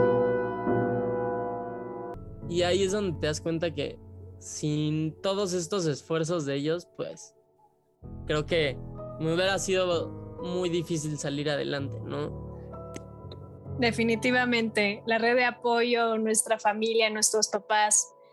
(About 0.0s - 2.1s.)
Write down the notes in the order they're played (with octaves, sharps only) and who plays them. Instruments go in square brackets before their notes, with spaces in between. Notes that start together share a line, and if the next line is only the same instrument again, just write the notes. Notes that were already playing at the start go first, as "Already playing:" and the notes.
Already playing: [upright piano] B1 A#2 G3 [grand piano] B4
[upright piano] B1 A#2 G3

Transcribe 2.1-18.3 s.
Y ahí es donde te das cuenta que sin todos estos esfuerzos de ellos, pues creo que me hubiera sido muy difícil salir adelante, ¿no? Definitivamente, la red de apoyo, nuestra familia, nuestros papás,